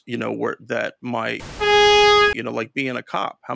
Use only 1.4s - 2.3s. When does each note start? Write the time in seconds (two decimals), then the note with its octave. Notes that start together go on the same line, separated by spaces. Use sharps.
1.61 G#4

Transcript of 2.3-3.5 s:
you know like being a cop. How